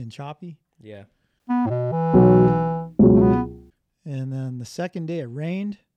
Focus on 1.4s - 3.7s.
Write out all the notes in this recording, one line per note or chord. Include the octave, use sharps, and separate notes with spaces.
B3
A2
B2
E3
B1 B2 F#3
C#2 B2 F#3
A3
B3